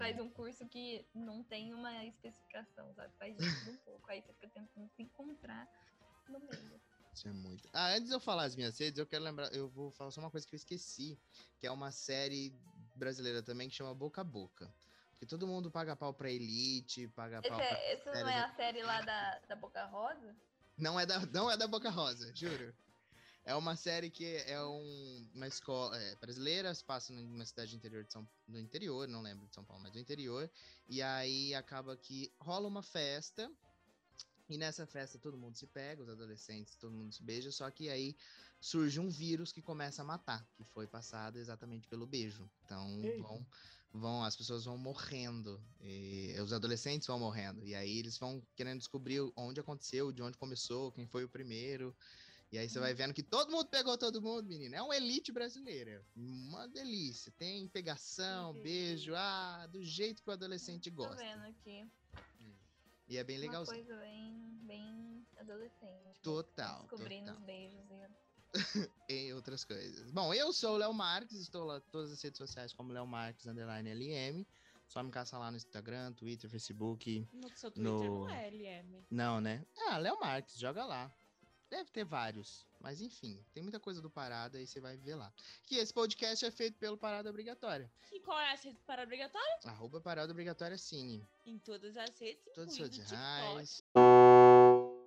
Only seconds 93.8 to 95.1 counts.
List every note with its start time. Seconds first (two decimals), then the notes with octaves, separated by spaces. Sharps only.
93.96 B2